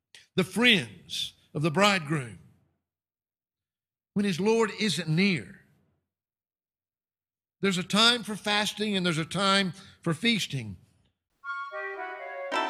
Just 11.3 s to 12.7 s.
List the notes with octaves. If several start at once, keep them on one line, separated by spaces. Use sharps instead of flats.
C#6 F6
G4 D#5
E4 F#4
C#5 F5
D#4 E4 F#4 A4 G5